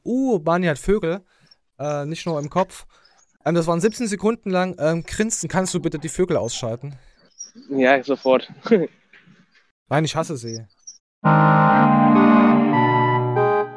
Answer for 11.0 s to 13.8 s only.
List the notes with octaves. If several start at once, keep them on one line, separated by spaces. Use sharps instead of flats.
D#3 G#3 C4 D4 A#4
D3 A#3 G5
D4 G4 C#6 D#6
B2 A5 B5
G#3 G#4 G5